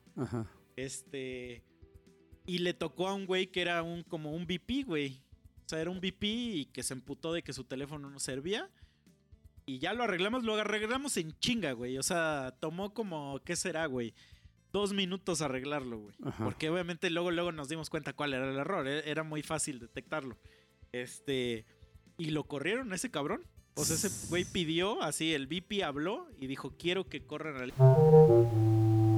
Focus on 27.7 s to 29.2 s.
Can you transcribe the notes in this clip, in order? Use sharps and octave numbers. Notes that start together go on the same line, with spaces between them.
C3
D#3
D#3
A#2
A2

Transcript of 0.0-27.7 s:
Ajá. Este. Y le tocó a un güey que era un como un VP, güey. O sea, era un VP y que se emputó de que su teléfono no servía. Y ya lo arreglamos, lo arreglamos en chinga, güey. O sea, tomó como, ¿qué será, güey? Dos minutos arreglarlo, güey. Ajá. Porque obviamente luego, luego nos dimos cuenta cuál era el error. e- Era muy fácil detectarlo. Este. Y lo corrieron a ese cabrón. O sea, ese güey pidió, así, el VP habló y dijo, quiero que corran al